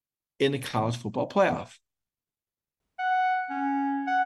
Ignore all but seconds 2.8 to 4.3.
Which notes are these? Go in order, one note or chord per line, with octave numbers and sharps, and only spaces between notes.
F#5
C#4
F#5